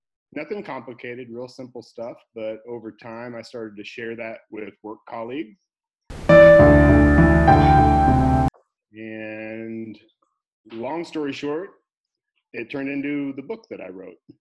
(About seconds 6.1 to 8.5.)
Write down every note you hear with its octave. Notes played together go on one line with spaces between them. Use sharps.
E3 D5
D2
D2
E3
D2 G5
D2
C3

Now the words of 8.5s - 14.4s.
And long story short, it turned into the book that I wrote.